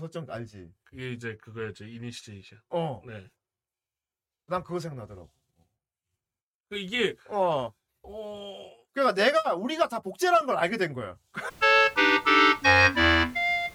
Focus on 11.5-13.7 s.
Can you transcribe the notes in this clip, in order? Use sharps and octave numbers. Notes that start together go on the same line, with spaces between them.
A4 C#5 A5
D4 D#4 G4 B4
D4 D#4 G4 A4
F#2 C5 G#5 C#6 G6 A#6
E2 E4 D5
F5